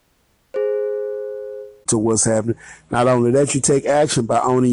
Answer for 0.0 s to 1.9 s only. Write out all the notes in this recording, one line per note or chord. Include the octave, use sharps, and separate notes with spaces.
G#4 C5